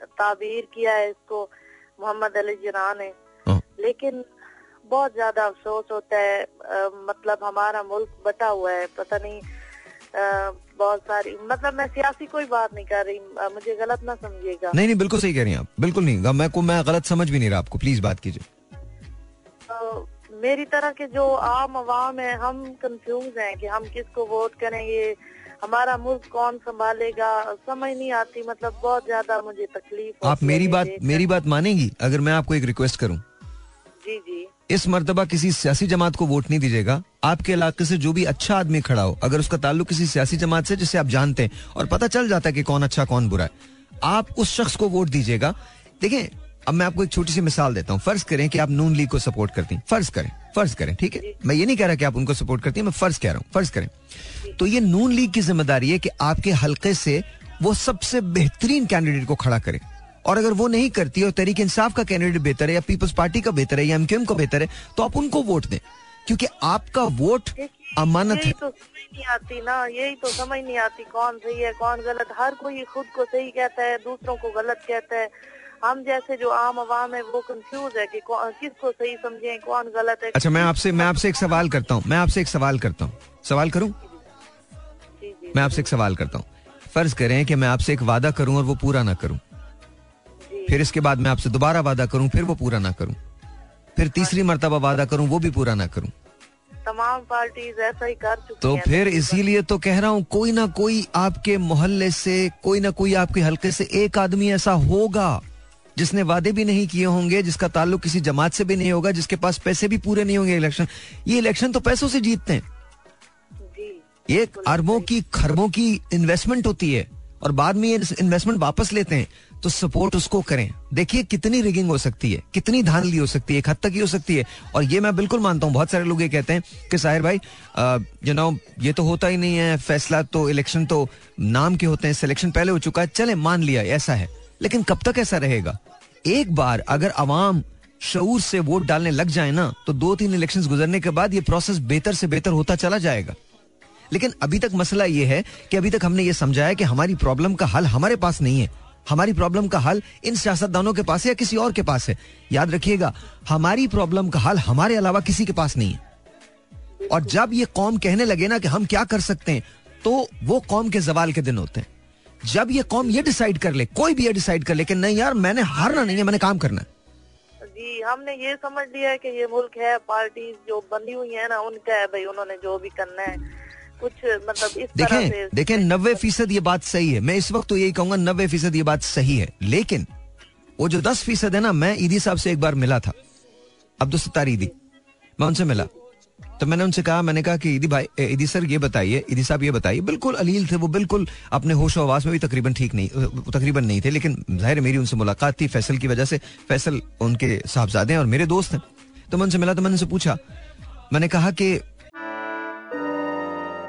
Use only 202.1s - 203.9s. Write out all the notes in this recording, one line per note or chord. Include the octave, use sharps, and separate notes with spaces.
A2 D4 E4
F2 G3 D4 B4 D#5 A#5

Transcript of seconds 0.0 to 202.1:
ताबीर किया है इसको मोहम्मद अली जिना ने। लेकिन बहुत ज़्यादा अफसोस होता है अ, मतलब हमारा मुल्क बटा हुआ है पता नहीं अ, बहुत सारी मतलब मैं सियासी कोई बात नहीं कर रही अ, मुझे गलत ना समझिएगा। नहीं नहीं बिल्कुल सही कह रही हैं आप बिल्कुल नहीं मैं को मैं गलत समझ भी नहीं रहा आपको प्लीज़ बात कीजिए। मेरी तरह के जो आम आवाम है हम कंफ्यूज हैं कि हम किसको वोट करें ये हमारा मुल्क कौन संभालेगा समझ नहीं आती मतलब बहुत ज़्यादा मुझे तकलीफ़ आप मेरी बात मेरी। बात मानेंगी? अगर मैं आपको एक रिक्वेस्ट करूँ जी जी। इस मरतबा किसी सियासी जमात को वोट नहीं दीजिएगा। आपके इलाके से जो भी अच्छा आदमी खड़ा हो अगर उसका ताल्लुक किसी सियासी जमात से जिसे आप जानते हैं और पता चल जाता है कि कौन अच्छा कौन बुरा है आप उस शख्स को वोट दीजिएगा। देखिए अब मैं आपको एक छोटी सी मिसाल देता हूँ। फ़र्ज़ करें कि आप नून लीग को सपोर्ट करती हैं। फ़र्ज़ करें फ़र्ज़ करें ठीक है? मैं ये नहीं कह रहा कि आप उनको सपोर्ट करती हैं मैं फ़र्ज़ कह रहा हूँ फ़र्ज़ करें। तो ये नून लीग की ज़िम्मेदारी है कि आपके हल्के से वो सबसे बेहतरीन कैंडिडेट को खड़ा करे। और अगर वो नहीं करती है और तरीके इंसाफ का कैंडिडेट बेहतर है या पीपल्स पार्टी का बेहतर है या एमक्यूएम का बेहतर है तो आप उनको वोट दें। क्योंकि आपका वोट अमानत है। तो समझ नहीं आती ना यही तो समझ नहीं आती कौन सही है कौन गलत। हर कोई खुद को सही कहता है दूसरों को गलत कहता है। हम जैसे जो आम आवाम है वो कंफ्यूज है कि किसको सही समझे कौन गलत है। अच्छा मैं आपसे मैं आपसे एक सवाल करता हूँ मैं आपसे एक सवाल करता हूँ। सवाल करूँ? मैं आपसे एक सवाल करता हूँ। फ़र्ज़ करें कि मैं आपसे एक वादा करूँ और वो पूरा ना करूँ। फिर इसके बाद मैं आपसे दोबारा वादा करूँ फिर वो पूरा ना करूँ। फिर तीसरी मरतबा वादा करूँ वो भी पूरा ना करूँ। तमाम पार्टीज़ ऐसा ही कर चुकी तो हैं। फिर इसीलिए तो कह रहा हूँ कोई ना कोई आपके मोहल्ले से कोई ना कोई आपके हल्के से एक आदमी ऐसा होगा जिसने वादे भी नहीं किए होंगे जिसका ताल्लुक किसी जमात से भी नहीं होगा जिसके पास पैसे भी पूरे नहीं होंगे इलेक्शन। ये इलेक्शन तो पैसों से जीतते हैं। ये अरबों की खरबों की इन्वेस्टमेंट होती है। और बाद में ये इन्वेस्टमेंट वापस लेते हैं तो सपोर्ट उसको करें। देखिए कितनी रिगिंग हो सकती है, कितनी धांधली हो सकती है, एक हद तक ही हो सकती है। और ये मैं बिल्कुल मानता हूँ, बहुत सारे लोग ये कहते हैं कि साहिर भाई यू नो ये तो होता ही नहीं है, फैसला तो इलेक्शन तो नाम के होते हैं सिलेक्शन पहले हो चुका है, चले, मान लिया, ऐसा है। लेकिन कब तक ऐसा रहेगा? एक बार अगर अवाम शऊर से वोट डालने लग जाए ना तो दो तीन इलेक्शन गुजरने के बाद ये प्रोसेस बेहतर से बेहतर होता चला जाएगा। लेकिन अभी तक मसला ये है कि अभी तक हमने ये समझाया कि हमारी प्रॉब्लम का हल हमारे पास नहीं है। हमारी प्रॉब्लम का हल इन सियासतदानों के पास है या किसी और के पास है? याद रखिएगा, हमारी प्रॉब्लम का हल हमारे अलावा किसी के पास नहीं है। और जब ये कौम कहने लगे ना कि हम क्या कर सकते हैं तो वो कौम के जवाल के दिन होते हैं। जब ये कौम ये डिसाइड कर ले, कोई भी ये डिसाइड कर ले कि नहीं यार, मैंने हारना नहीं है, मैंने काम करना जी, हमने ये समझ लिया है कि ये मुल्क है पार्टी जो बनी हुई है ना, उनका है भाई, उन्होंने जो भी करना है। कुछ मतलब इस तरह से। देखें देखें नब्बे फ़ीसद ये बात सही है। मैं इस वक्त तो यही कहूँगा नब्बे फ़ीसद ये बात सही है। लेकिन वो जो दस फ़ीसद है ना मैं ईदी साहब से एक बार मिला था अब्दुल सत्तार ईदी। मैं उनसे मिला। तो मैंने उनसे कहा मैंने कहा कि ईदी भाई ईदी सर ये बताइए ईदी साहब ये बताइए। बिल्कुल अलील थे वो बिल्कुल अपने होश आवाज़ में भी तकरीबन ठीक नहीं तकरीबन नहीं थे लेकिन ज़ाहिर मेरी उनसे मुलाकात थी फैसल की वजह से फैसल उनके साहबजादे हैं और मेरे दोस्त हैं। तो मैं उनसे मिला तो मैंने उनसे पूछा मैंने कहा कि